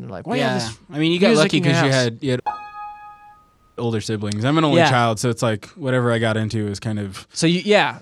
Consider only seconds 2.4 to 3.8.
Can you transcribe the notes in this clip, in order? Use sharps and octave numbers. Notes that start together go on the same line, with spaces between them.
G#5 D#6